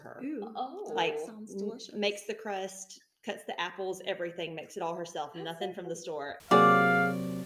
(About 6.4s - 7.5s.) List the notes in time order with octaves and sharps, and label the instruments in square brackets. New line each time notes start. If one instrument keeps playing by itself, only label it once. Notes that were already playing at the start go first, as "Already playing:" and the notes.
[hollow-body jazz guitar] C3 F#3 A#3 [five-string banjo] F#4 G#4 [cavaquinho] D5 [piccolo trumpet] F5